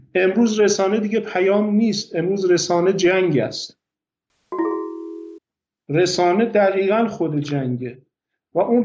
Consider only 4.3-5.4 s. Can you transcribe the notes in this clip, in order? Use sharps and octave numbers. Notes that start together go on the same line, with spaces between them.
F#4
E4
G#4
F#4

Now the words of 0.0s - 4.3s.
امروز رسانه دیگه پیام نیست. امروز رسانه جنگ است.